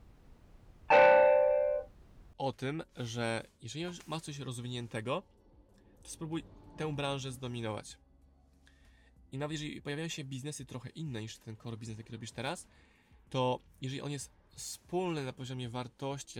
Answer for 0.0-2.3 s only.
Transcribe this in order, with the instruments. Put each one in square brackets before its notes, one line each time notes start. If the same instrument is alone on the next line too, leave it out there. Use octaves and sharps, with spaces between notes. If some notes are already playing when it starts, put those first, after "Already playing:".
[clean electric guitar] B4 C5 D5 G5 A5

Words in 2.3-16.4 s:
o tym, że jeżeli masz coś rozwiniętego, spróbuj tę branżę zdominować. I nawet jeżeli pojawiają się biznesy trochę inne niż ten core biznes, jaki robisz teraz, to jeżeli on jest wspólny na poziomie wartości